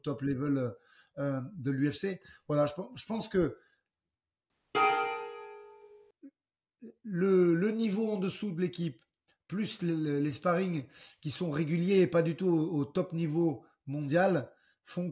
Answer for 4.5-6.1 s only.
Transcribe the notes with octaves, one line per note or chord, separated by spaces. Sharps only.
G#4 A#4 G5 A5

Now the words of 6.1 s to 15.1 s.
le, le, niveau en dessous de l'équipe, plus les, les, sparring qui sont réguliers et pas du tout au, top niveau mondial, font